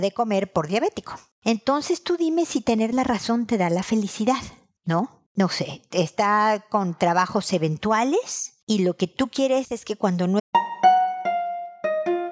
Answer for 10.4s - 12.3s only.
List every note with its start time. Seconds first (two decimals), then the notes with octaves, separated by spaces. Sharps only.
10.55 A#5
10.83 F#5
11.25 F5
11.84 D#5
12.06 F4